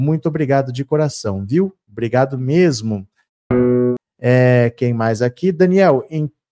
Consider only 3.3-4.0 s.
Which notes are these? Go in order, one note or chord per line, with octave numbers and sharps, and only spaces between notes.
B2